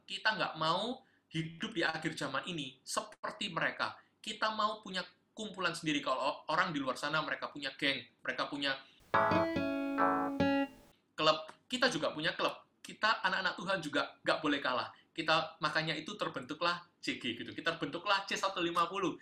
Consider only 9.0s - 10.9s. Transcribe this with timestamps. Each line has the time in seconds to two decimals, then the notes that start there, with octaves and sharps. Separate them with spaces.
9.14 A2 E3 G#3 C#4 E4
9.31 D#4
9.35 E4
9.56 C#4
9.98 F#2 E3 A3
10.40 C#4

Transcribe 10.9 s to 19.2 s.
klub. Kita juga punya klub. Kita anak-anak Tuhan juga nggak boleh kalah. Kita makanya itu terbentuklah CG gitu. Kita terbentuklah C150